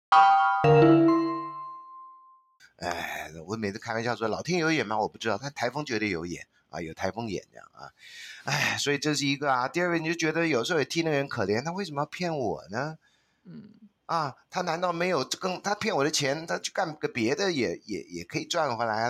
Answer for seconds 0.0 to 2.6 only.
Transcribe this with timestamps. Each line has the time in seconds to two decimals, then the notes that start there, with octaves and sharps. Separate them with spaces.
0.12 G5 B5 C#6 D#6 F6
0.64 D3 A#4 F5 E7
0.82 E4
1.08 C6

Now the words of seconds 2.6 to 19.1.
哎，我每次开玩笑说老天有眼吗？我不知道，但台风绝对有眼啊，有台风眼这样啊。哎，所以这是一个啊。第二个，你就觉得有时候也替那个人可怜，他为什么要骗我呢？嗯。啊，他难道没有跟他骗我的钱，他去干个别的也也也可以赚回来？